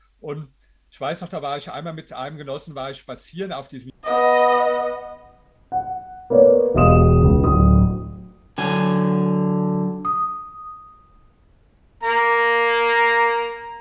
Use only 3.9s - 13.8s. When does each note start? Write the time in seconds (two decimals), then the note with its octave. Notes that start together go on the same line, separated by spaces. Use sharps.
4.04 B3 D#5
5.72 F#5
6.30 A#3 B3 C#5 D5
6.74 E1 G4 D#5 F5 D#6 E7
7.22 C#2
7.44 D1 D#6
8.58 D3 F#3 G#5
10.05 D#6
12.03 A#3 A#5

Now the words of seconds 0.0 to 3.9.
Und ich weiß noch, da war ich einmal mit einem Genossen, war ich spazieren auf diesem